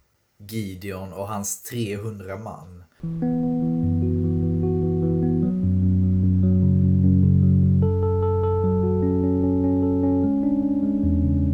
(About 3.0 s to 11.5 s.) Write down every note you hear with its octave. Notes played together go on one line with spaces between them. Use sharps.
E3
B3
B3
E3
F#2
F#4
E3
E3
F#4
E3
E3
B3
F#3
F#2
F#2
F#3
F#2
F#3
C#3
F#2
F#2
C#3
F#3
F#2
A4
A4
A4
A4
F#3
F#4
C#4
C#4
C#4
C#4
A4
C#4
G#3
D4
D4
G#3
E2
C#3